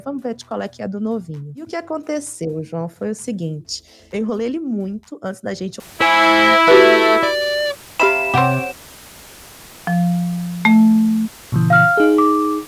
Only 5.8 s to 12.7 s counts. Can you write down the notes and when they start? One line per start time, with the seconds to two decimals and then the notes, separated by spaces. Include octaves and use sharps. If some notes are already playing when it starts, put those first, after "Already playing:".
6.01 E4 C5 G#5
6.68 F#4 G4 A4 B4 E5
7.23 D5
8.00 C3 E4 G4 F5 B5 E7
8.34 C3 C4 G4 C#5 F#5 D7
9.87 F3
10.65 A3
11.52 A#2 C#3 E3
11.70 F5 F6
11.97 D#4 G#4
12.18 D6